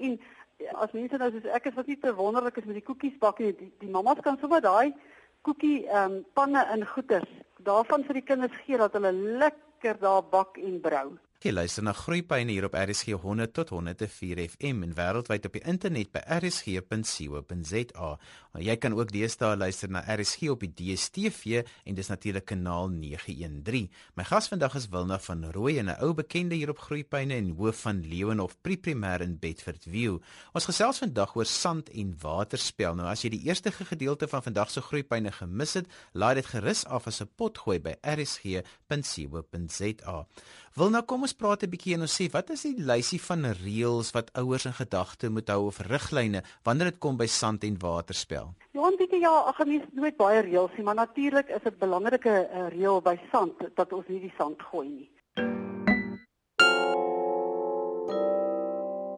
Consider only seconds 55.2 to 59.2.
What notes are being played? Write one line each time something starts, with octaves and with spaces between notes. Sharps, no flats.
G2 A#2 G3 A#3 B4
G#3 B3 B6
F3 F#3 C4 A4 C#5 G#5 F6
G3 E4 A#4 D#6